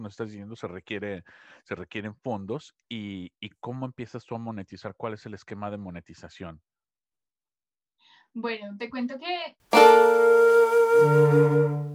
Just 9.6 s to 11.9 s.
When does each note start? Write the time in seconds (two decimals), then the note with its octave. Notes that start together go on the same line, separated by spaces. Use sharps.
9.73 A#3 D4 A4 A#4
10.98 D3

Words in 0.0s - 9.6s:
nos estás diciendo se, requiere, se requieren fondos y, y cómo empiezas tú a monetizar, cuál es el esquema de monetización. Bueno, te cuento que,